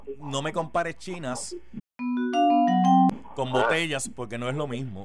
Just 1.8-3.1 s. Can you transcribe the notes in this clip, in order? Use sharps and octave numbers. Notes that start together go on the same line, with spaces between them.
B3
F#4
D4 F5
B3
F#3 F#5
C4 G5